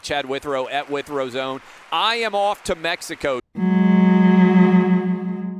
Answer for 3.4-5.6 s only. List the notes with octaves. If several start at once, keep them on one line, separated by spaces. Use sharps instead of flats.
F#3 G#3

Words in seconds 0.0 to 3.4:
Chad Withrow at Withrow Zone. I am off to Mexico.